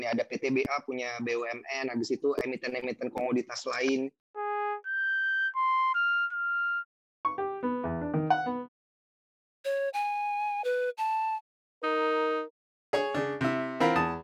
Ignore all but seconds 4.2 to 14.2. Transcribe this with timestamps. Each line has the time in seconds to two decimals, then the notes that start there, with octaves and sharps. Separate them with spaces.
4.37 G#4
4.87 G6
5.56 C6
5.95 F6
6.32 F6
7.25 C#6
7.38 G4
7.63 B3
7.84 E2
8.01 D4
8.14 D#3
8.30 F#5
8.46 B3
9.65 C#5
9.94 G#5
10.64 B4
10.98 A5
11.83 D#4 A#4
12.93 G#4 C#5 C#6
13.14 C#3 D4
13.41 C3 E4
13.80 E3 C4 F4 A#4 F5 B5
13.96 E2 A5 D#6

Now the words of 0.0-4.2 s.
nih? Ada PTBA punya BUMN, habis itu emiten-emiten komoditas lain.